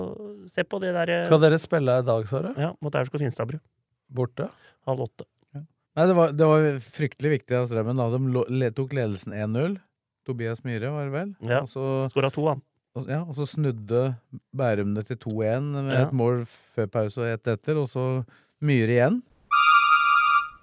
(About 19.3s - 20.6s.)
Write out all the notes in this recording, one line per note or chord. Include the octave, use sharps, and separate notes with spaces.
D6 D#6 F6